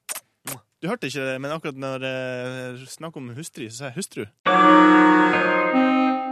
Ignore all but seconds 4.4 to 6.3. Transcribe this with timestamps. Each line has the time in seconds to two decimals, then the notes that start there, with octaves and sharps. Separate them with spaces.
4.46 D#3 F3 F#3 F#4 C#5 D6
4.63 D#4
5.33 D#4 C5
5.73 C4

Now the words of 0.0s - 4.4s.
Du hørte ikke det, men akkurat når det snakk om hustri, så sa jeg hustru.